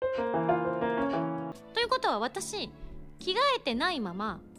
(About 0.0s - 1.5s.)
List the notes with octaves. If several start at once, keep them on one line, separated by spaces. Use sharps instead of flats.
C5
A#3
E3
F4
C5
A#3
C#4
E3